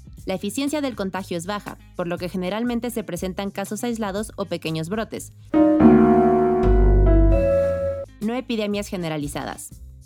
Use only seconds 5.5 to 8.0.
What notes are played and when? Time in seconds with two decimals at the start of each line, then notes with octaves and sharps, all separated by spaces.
5.54 D#4 F4 D5
5.80 D2 D#3 A#3 B3 F4 F#4
6.63 G1 B4
7.06 E4
7.32 F2 C#5 E5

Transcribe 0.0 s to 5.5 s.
La eficiencia del contagio es baja, por lo que generalmente se presentan casos aislados o pequeños brotes,